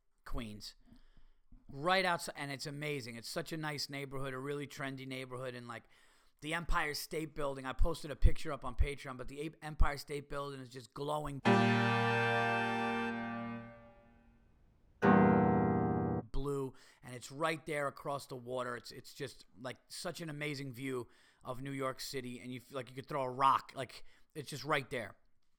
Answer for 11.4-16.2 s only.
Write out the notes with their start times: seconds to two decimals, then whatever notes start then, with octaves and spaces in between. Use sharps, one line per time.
11.45 A#2 G3 A#3 G5 A5
15.02 E2 G2 A#2 F#6